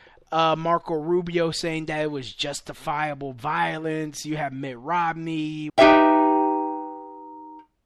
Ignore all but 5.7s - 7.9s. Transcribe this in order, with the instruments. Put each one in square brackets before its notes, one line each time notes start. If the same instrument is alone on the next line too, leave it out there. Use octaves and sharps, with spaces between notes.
[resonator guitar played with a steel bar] D#4 G4 B4 E5 G5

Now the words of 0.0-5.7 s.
uh, Marco Rubio saying that it was justifiable violence. You have Mitt Romney.